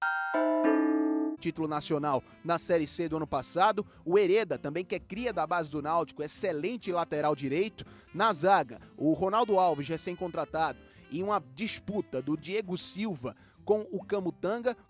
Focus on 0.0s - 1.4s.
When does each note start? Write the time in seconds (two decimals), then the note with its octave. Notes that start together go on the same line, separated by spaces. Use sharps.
0.02 G5 A#5 F6 G6
0.34 D#4 C5 E5 B5
0.64 C#4 D#4 E4 A4